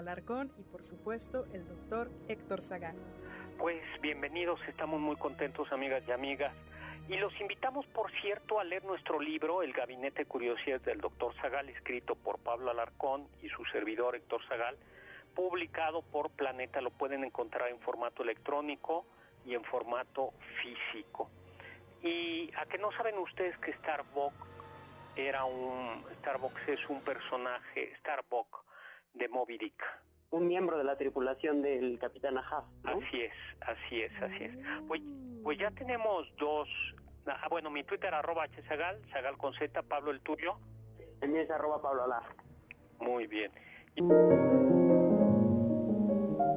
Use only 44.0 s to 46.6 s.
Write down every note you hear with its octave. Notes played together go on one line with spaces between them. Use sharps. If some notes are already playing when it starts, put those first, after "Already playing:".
Already playing: F3
D#4 A#4
C3 C#5
C4
F3
D#4 C5
G#3
C#5
A#2
A#2 C#5
D#4
G#3
G3 C#5
D#3
F5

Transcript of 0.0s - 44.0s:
Alarcón y por supuesto el doctor Héctor Zagán. Pues bienvenidos, estamos muy contentos amigas y amigas y los invitamos por cierto a leer nuestro libro El Gabinete de Curiosidades del doctor Zagal, escrito por Pablo Alarcón y su servidor Héctor Zagal, publicado por Planeta, lo pueden encontrar en formato electrónico y en formato físico. Y a que no saben ustedes que Starbuck era un Starbucks es un personaje Starbuck de Moby Dick. Un miembro de la tripulación del Capitán Ahab. Así es, así es, así es. Pues, pues ya tenemos dos. Ah, bueno, mi Twitter arroba hzagal, zagal con z, Pablo el tuyo. El mío es arroba Pablo Alar. Muy bien. ¿Y